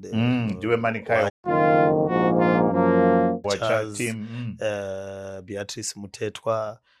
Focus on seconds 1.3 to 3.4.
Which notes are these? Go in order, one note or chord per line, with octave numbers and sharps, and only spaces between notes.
F#1 F2 D#3 F4
A#1 G#2 F3 A#3 F#4
F4
F#2 F3 A#3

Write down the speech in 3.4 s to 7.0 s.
Wacha Wachas, team. Mm. uh, Beatrice Mtetwa,